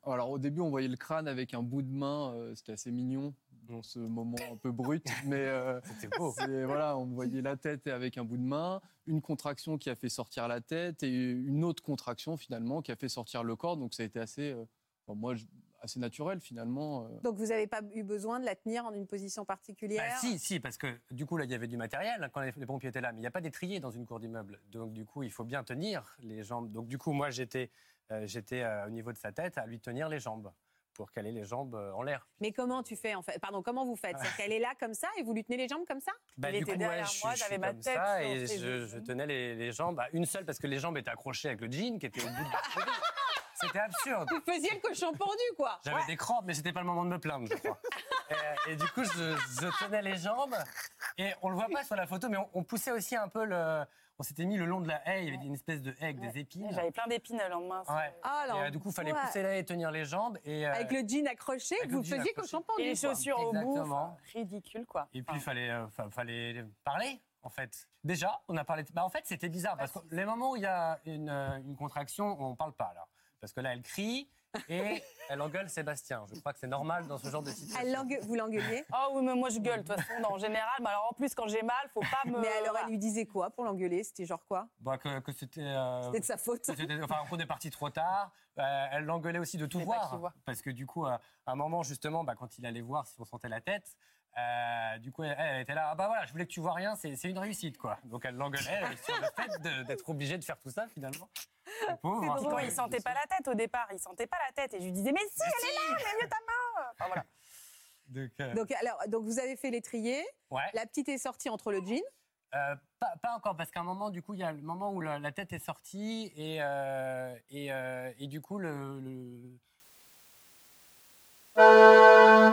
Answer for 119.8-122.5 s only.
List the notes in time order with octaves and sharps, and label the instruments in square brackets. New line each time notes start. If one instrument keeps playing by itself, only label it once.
[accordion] A3 [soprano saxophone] B4